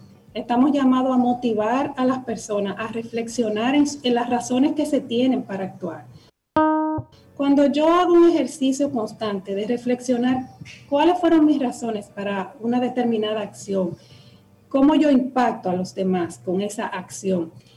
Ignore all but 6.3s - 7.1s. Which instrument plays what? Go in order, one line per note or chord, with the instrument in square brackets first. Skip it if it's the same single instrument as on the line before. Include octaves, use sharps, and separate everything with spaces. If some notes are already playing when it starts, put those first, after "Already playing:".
[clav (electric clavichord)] D#4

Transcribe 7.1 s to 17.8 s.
Cuando yo hago un ejercicio constante de reflexionar cuáles fueron mis razones para una determinada acción, cómo yo impacto a los demás con esa acción.